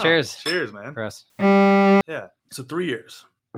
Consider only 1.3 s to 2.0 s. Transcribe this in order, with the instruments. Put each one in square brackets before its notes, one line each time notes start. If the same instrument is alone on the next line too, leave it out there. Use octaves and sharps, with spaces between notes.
[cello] G3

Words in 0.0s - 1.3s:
Cheers. Cheers, man. for us.